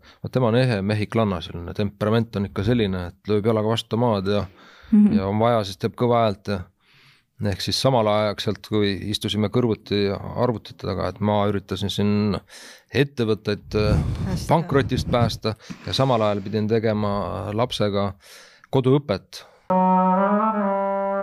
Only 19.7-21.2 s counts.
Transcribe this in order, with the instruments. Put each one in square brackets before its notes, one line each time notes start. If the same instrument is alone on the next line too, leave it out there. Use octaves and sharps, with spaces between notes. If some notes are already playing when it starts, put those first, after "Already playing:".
Already playing: [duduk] F#3
G3
G#3
A3
G#3
G3